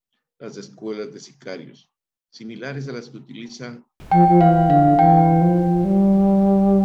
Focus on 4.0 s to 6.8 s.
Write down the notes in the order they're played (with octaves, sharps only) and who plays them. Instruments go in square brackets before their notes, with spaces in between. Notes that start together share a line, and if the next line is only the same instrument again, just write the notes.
[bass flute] F3 [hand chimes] G5
[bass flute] F3
[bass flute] E3 [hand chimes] F5
[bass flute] D3 [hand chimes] F5
[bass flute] E3 [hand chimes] G5
[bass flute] F3
G3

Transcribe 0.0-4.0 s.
las escuelas de sicarios, similares a las que utiliza